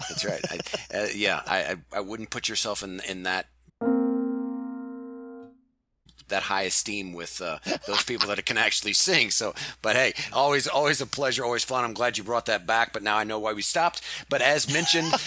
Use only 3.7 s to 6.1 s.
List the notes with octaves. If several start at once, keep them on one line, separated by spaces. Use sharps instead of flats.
A#3 C4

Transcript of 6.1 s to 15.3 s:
that high esteem with uh, those people that can actually sing. So, but hey, always always a pleasure, always fun. I'm glad you brought that back. But now I know why we stopped. But as mentioned,